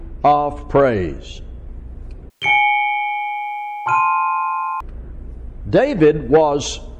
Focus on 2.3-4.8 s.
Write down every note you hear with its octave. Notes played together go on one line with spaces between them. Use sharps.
G#5 C#7 D7 G7
A5 C6 F6 D#7